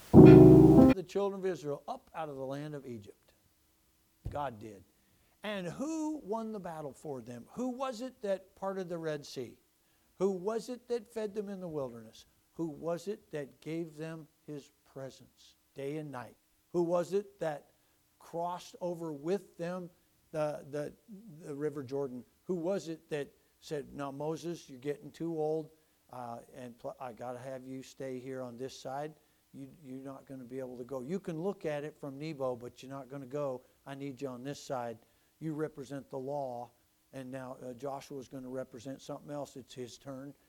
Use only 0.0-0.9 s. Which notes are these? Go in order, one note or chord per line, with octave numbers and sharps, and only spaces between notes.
C2 C3 D#3 F#3
C4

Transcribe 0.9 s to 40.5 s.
the children of Israel up out of the land of Egypt? God did. And who won the battle for them? Who was it that parted the Red Sea? Who was it that fed them in the wilderness? Who was it that gave them his presence day and night? Who was it that crossed over with them the, the, the river Jordan? Who was it that said, Now, Moses, you're getting too old, uh, and pl- I got to have you stay here on this side? You, you're not going to be able to go. You can look at it from Nebo, but you're not going to go. I need you on this side. You represent the law and now uh, Joshua is going to represent something else. It's his turn.